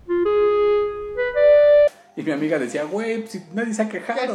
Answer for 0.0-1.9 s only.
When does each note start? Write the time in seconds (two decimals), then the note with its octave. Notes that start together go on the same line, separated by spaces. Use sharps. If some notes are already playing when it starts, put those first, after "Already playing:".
0.09 F4
0.26 G#4
1.17 B4
1.36 D5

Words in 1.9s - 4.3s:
Y mi amiga decía, güey, pues, si nadie se ha quejado.